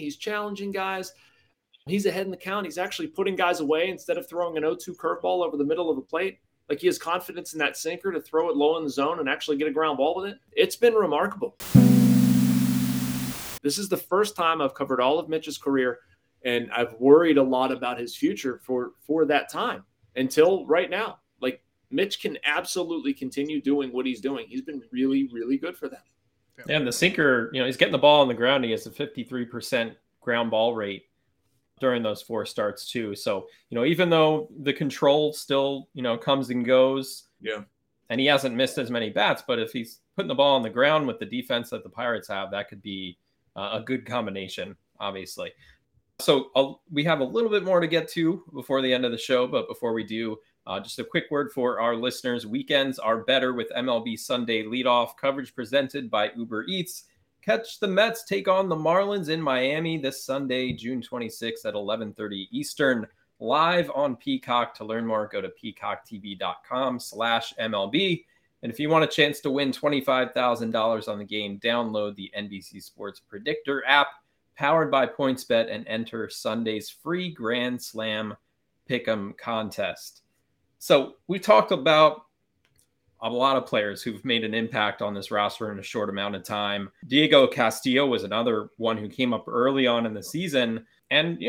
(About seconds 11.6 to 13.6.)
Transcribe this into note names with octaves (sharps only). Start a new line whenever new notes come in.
C3 G3 A3 B3